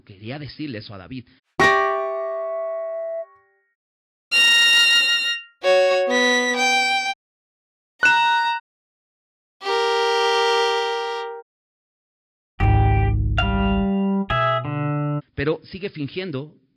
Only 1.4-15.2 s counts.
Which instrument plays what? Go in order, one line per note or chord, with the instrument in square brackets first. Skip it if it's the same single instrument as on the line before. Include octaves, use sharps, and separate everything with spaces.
[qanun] G4 D5 [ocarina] E5 [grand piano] C#6 A#6
[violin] F6 A#6
F#4 C#5
B3 B6
G5
[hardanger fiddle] A#5 [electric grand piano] F#6 E7
[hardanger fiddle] G4 A#4
[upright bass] G#1 C#2 [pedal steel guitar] G4
[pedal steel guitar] G3 F5
[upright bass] B2 [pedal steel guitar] G#4 E5
[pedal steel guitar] D3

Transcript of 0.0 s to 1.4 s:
Quería decirle eso a David,